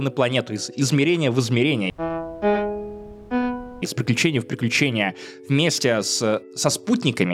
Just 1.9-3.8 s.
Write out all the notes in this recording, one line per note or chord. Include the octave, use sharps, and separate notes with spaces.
E3
G#3
B3